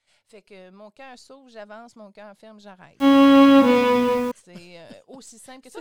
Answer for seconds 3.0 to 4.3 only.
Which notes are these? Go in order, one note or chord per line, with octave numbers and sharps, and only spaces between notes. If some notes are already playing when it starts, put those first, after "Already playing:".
Already playing: C#4
B3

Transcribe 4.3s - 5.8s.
C'est euh, aussi simple que ça.